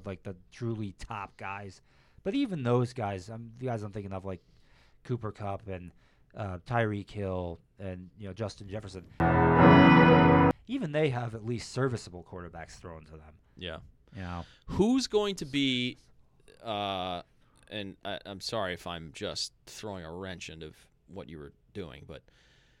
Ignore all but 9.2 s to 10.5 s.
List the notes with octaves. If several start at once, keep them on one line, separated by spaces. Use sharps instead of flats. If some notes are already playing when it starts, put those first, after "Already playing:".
Already playing: E1 E2 E3 B3
F#1 F#2 E3 B3 B4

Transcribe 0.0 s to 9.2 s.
like the truly top guys. But even those guys, um, the guys I'm thinking of, like Cooper Kupp and uh, Tyreek Hill and, you know, Justin Jefferson,